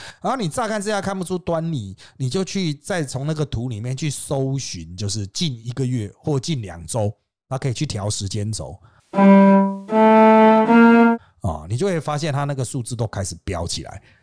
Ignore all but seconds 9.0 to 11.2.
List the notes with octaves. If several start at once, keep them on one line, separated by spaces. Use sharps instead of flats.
G3
A3
A#3